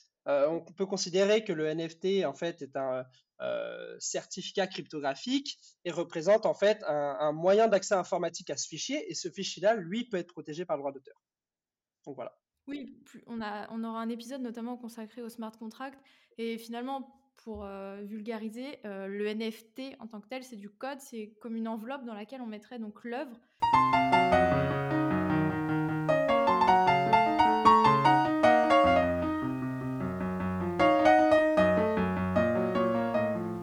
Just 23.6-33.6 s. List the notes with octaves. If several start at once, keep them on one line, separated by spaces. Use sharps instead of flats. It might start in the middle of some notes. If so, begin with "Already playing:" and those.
A#5
C3 A5 C6
C3 F5 A5
F#3 F5 A5
F2 D#5 F#5
C#3
C#3
D#4
F#2
D#3
D#3
D#3
D#3
C#4 D#5
A#3 C#5 F5
F#3 A5 C6
A5
F#3 F#5 A#5
C#3 F5 A5
A3
F5 A5
D#4
F#5 A#5
A3
A3 A#5 C#6
C#3 A5 C6
D#4 F#5 A#5
D#4
A#3 D#5 F#5
D#4
C#5 F5
F2 F5
D#5
F2
D#4
C3
C3
C3
F#2
F#2
F#2
F3
D#4 C#5 F5
D#4
D#5 F#5
D#4
D#5
D#4
F#2 D#5
A3
F#2
F#2
A#2 D#5
F#3
A#2 C#5
A#3
A2 D#5
F3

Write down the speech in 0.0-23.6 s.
euh, on peut considérer que le NFT en fait est un certificat cryptographique et représente en fait un, un moyen d'accès informatique à ce fichier. Et ce fichier-là, lui, peut être protégé par le droit d'auteur. Donc voilà. Oui, on, a, on aura un épisode notamment consacré au smart contract. Et finalement, pour euh, vulgariser, euh, le NFT en tant que tel, c'est du code, c'est comme une enveloppe dans laquelle on mettrait donc l'œuvre